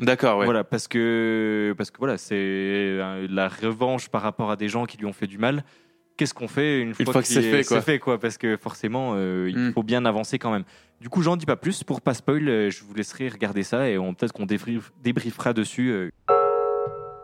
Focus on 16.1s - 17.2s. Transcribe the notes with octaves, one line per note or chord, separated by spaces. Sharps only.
G#4 A#4 C#5 F#5 E6